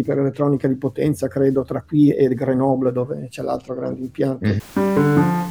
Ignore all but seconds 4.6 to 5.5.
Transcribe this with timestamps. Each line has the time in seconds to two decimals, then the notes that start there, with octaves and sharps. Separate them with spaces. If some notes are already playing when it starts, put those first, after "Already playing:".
4.76 G3
4.96 D3
5.17 F3